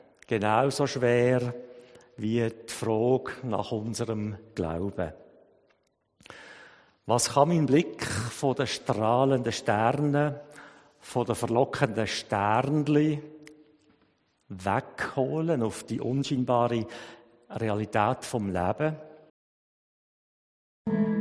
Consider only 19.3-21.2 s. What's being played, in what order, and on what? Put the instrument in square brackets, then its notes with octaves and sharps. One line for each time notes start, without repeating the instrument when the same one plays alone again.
[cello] E3 G#3 [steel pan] A3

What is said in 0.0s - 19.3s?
Genauso schwer wie die Frage nach unserem Glauben. Was kann mein Blick von den strahlenden Sternen, von den verlockenden Sternli wegholen auf die unscheinbare Realität vom Leben,